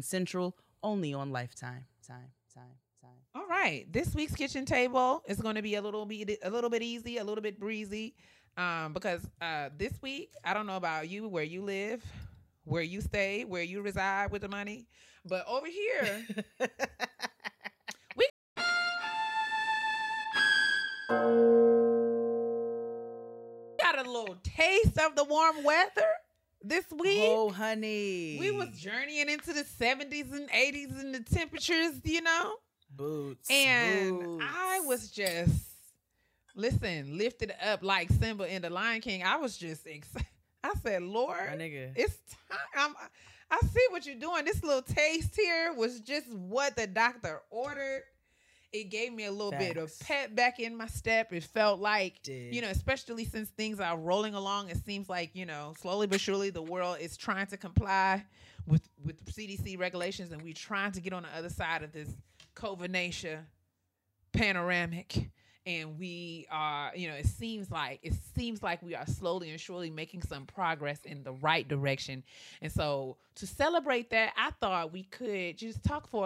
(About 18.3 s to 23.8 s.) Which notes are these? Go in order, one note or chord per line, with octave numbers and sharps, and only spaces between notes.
F5 F6
A5
G6 G#6
A#2 C5 F#5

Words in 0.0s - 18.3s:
Central, only on Lifetime. Time, time. All right, this week's kitchen table is going to be a little bit a little bit easy, a little bit breezy, um, because uh, this week I don't know about you, where you live, where you stay, where you reside with the money, but over here we